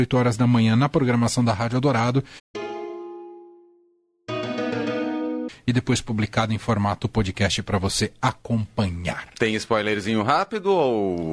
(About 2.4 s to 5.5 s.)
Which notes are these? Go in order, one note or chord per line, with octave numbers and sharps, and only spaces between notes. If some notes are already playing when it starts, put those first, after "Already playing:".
F4 G#4
D#4 F#4
B3 D#4
B3 D#4
A#3 D4
B3 D#4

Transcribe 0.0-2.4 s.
8 horas da manhã, na programação da Rádio Eldorado